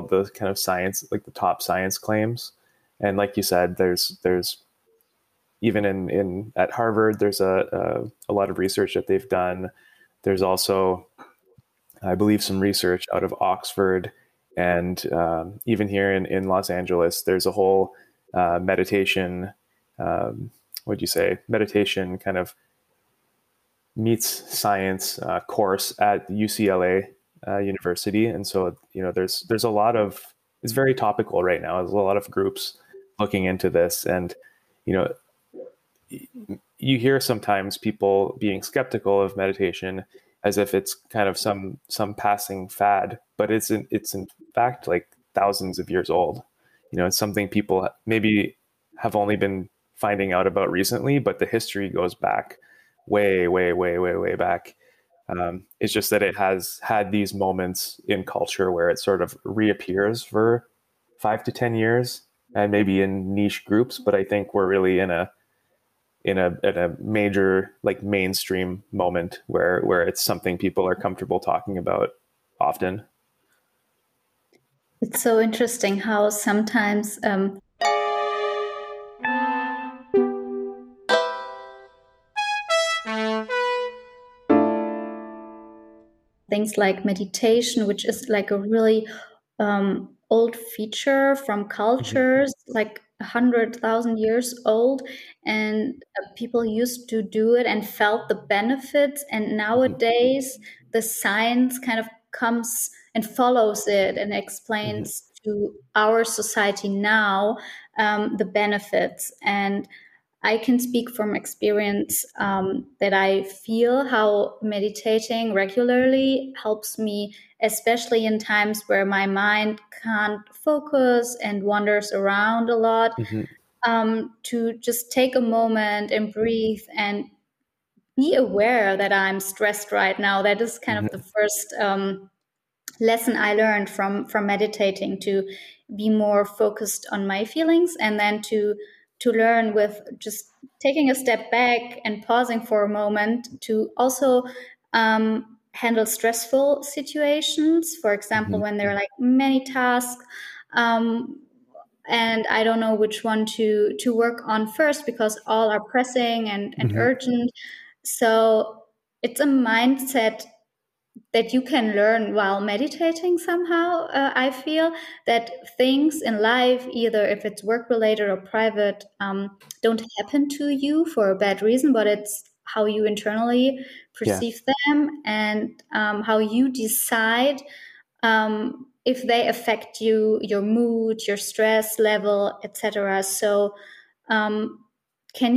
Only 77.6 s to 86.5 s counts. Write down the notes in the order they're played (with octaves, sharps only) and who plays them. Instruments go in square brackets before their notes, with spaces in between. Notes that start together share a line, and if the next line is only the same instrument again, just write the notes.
[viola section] G#4 D5 D#5 [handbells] F5 G#5
[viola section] B3 C4 [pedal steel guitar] A5
[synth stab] B3 G4
[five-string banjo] G4 B4 C5 E5
[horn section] G#5
E5
A3
B4
[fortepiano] A3 D4 E4 F4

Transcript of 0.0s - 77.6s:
of the kind of science, like the top science claims. And like you said, there's there's even in in at Harvard, there's a a, a lot of research that they've done. There's also, I believe, some research out of Oxford, and um, even here in in Los Angeles, there's a whole uh, meditation. Um, what'd you say? Meditation kind of meets science uh, course at UCLA uh, university, and so you know there's there's a lot of it's very topical right now. There's a lot of groups looking into this, and you know you hear sometimes people being skeptical of meditation as if it's kind of some some passing fad, but it's in, it's in fact like thousands of years old. You know, it's something people maybe have only been finding out about recently, but the history goes back way, way, way, way, way back. Um, it's just that it has had these moments in culture where it sort of reappears for five to ten years, and maybe in niche groups. But I think we're really in a in a in a major like mainstream moment where where it's something people are comfortable talking about often. It's so interesting how sometimes um,